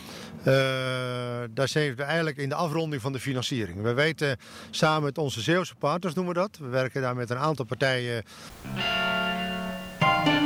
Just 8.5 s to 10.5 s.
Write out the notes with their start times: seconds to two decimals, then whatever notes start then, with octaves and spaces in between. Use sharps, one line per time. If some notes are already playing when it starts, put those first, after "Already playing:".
8.65 C2
8.77 F#3 A3 F5
10.01 D#3 F5 C6
10.26 D4 A4 D5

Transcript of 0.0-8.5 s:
Uh, daar zijn we eigenlijk in de afronding van de financiering. We weten samen met onze Zeeuwse partners doen we dat. We werken daar met een aantal partijen